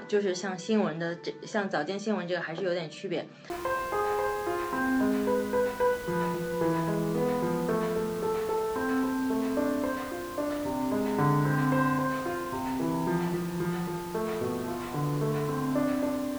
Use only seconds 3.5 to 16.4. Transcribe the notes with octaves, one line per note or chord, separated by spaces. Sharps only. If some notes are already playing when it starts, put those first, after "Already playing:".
Already playing: F4
C5
G#4
C5
F4
C4
G#3
B4
B4
B4
F3
F3
E3
G#3
B3
F3
A3
A3
A4
A4
C4
C4
A3
D4
C5
F4
D4
C3
G#3
D3
C4
C5
C5
F4
C3
E3
F3
F3
F3
F3
A3
B2
F4
D3
A3
C4
D4
D4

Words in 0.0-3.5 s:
就是像新闻的这，像早间新闻这个还是有点区别。